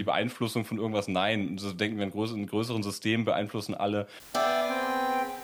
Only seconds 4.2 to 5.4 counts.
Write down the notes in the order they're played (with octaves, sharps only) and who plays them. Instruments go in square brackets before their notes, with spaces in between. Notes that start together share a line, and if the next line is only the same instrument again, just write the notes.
[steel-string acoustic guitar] B3 G#4 [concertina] D5 E5 G5
[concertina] C4 G5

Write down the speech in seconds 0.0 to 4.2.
die Beeinflussung von irgendwas, nein, so denken wir in, größeren, in größeren Systemen beeinflussen alle